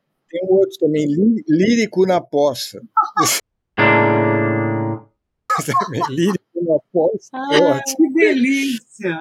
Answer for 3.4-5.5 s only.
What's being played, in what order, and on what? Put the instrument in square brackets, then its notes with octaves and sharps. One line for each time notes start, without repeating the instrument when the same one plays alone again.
[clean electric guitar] A2 C#3 G#3 A#3 D4